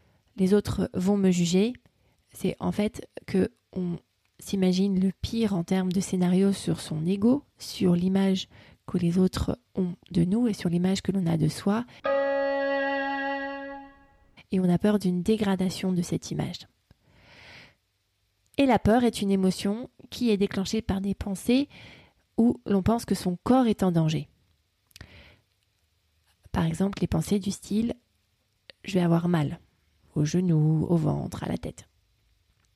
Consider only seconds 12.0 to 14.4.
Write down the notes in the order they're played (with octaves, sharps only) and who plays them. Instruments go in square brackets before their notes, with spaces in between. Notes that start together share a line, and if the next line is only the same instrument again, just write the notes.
[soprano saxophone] C#4 [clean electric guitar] C#5 D#5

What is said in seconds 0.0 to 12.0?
les autres vont me juger. C'est en fait que on s'imagine le pire en termes de scénario sur son ego, sur l'image que les autres ont de nous et sur l'image que l'on a de soi